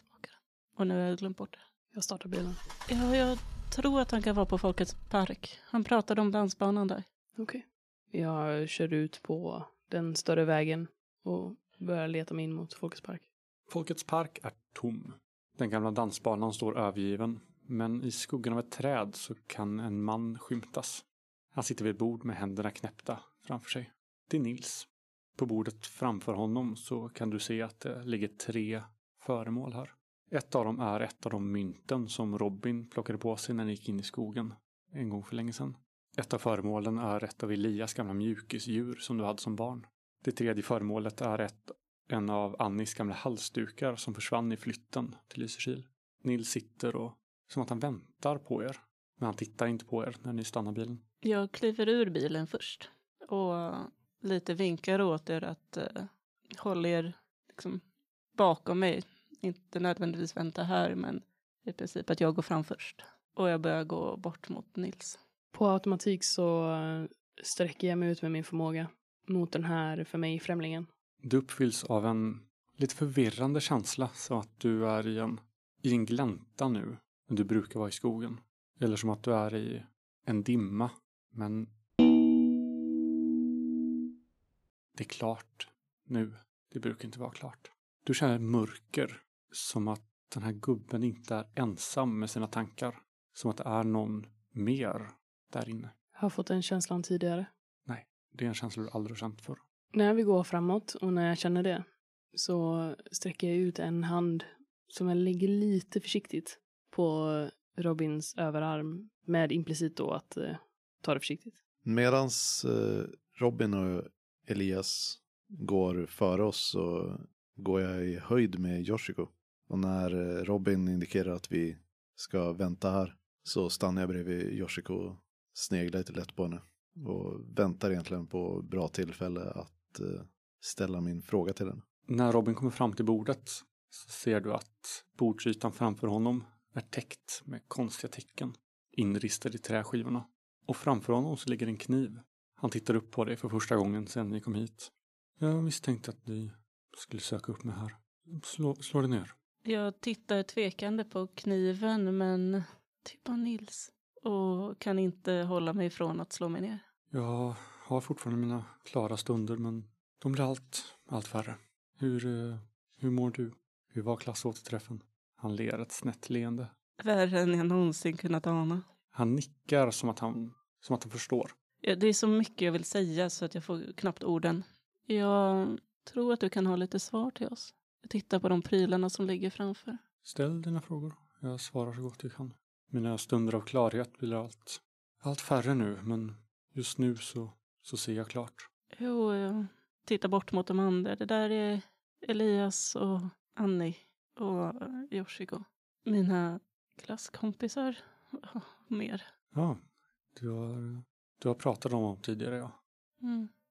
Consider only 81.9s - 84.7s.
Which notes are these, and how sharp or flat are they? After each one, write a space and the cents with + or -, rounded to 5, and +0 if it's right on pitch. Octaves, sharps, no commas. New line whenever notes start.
B3 -20 D#4 +40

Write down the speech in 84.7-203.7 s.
det är klart nu. Det brukar inte vara klart. Du känner mörker, som att den här gubben inte är ensam med sina tankar. Som att det är någon mer där inne. Jag har fått den känslan tidigare. Det är en känsla du aldrig har känt förr. När vi går framåt och när jag känner det så sträcker jag ut en hand som jag lägger lite försiktigt på Robins överarm med implicit då att eh, ta det försiktigt. Medans eh, Robin och Elias går före oss så går jag i höjd med Yoshiko. Och när eh, Robin indikerar att vi ska vänta här så stannar jag bredvid Yoshiko och sneglar lite lätt på henne. Och väntar egentligen på bra tillfälle att eh, ställa min fråga till henne. När Robin kommer fram till bordet så ser du att bordsytan framför honom är täckt med konstiga tecken inristade i träskivorna. Och framför honom så ligger en kniv. Han tittar upp på dig för första gången sedan ni kom hit. Jag misstänkte att ni skulle söka upp mig här. Slå, slå det ner. Jag tittar tvekande på kniven, men typ på Nils. Och kan inte hålla mig ifrån att slå mig ner. Jag har fortfarande mina klara stunder, men de blir allt, allt färre. Hur, eh, hur mår du? Hur var klassåterträffen? Han ler ett snett leende. Värre än jag någonsin kunnat ana. Han nickar som att han, som att han förstår. Ja, det är så mycket jag vill säga så att jag får knappt orden. Jag tror att du kan ha lite svar till oss. Jag tittar på de prylarna som ligger framför. Ställ dina frågor. Jag svarar så gott jag kan. Mina stunder av klarhet blir allt, allt färre nu, men just nu så, så ser jag klart. Jo, jag tittar bort mot de andra. Det där är Elias och Annie och Yoshiko. Mina klasskompisar. Ja, Mer. Ja, du har, du har pratat om dem tidigare ja. Mm.